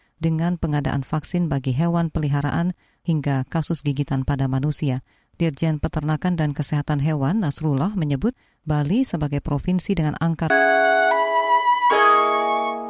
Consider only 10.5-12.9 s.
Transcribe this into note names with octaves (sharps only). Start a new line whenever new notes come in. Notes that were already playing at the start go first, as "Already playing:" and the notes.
Already playing: C#4 E4 G#4 F#5
B5
A#3 E4 G#4 D#5 C#6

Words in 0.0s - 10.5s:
dengan pengadaan vaksin bagi hewan peliharaan hingga kasus gigitan pada manusia. Dirjen Peternakan dan Kesehatan Hewan Nasrullah menyebut Bali sebagai provinsi dengan angka